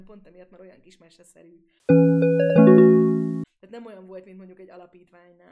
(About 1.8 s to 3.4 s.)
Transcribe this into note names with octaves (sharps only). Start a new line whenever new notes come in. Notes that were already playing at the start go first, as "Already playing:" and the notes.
E3 C#4 B4
B4
C#5
C#5
E3 A3 C#4 B4
F#4
F#4